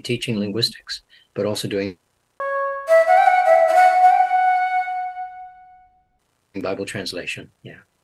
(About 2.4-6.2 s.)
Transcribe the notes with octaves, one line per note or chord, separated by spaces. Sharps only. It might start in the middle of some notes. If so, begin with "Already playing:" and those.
Already playing: C#5
E5
F#5
G5
F#5
E5
E5
F#5
F#5
G5
F#5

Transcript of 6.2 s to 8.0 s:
Bible translation. Yeah.